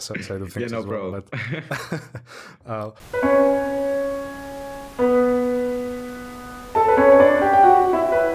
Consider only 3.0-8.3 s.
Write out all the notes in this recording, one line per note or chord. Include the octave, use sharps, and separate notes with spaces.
B4
C#4 C#5
B3 B4
A4 A5
B4
C#4 C#5
C#5
D4 D5
G4 G5
G5
F#4 F#5
E4 E5
B4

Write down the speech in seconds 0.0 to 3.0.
side of things yeah, no as well. But, uh,